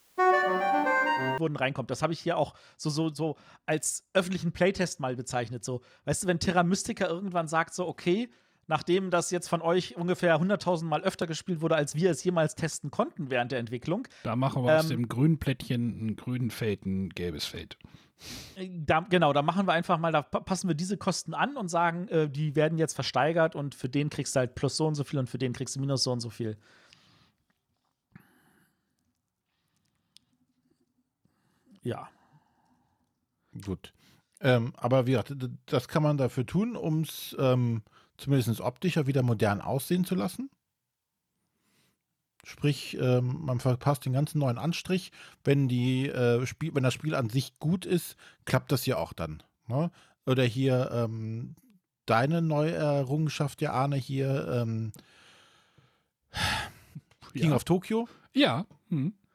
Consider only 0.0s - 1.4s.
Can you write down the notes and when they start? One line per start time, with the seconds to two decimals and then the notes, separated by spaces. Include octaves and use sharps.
0.18 F#4
0.33 D5
0.47 F#3
0.60 G5
0.72 D4
0.86 C5
1.06 A#5
1.18 C3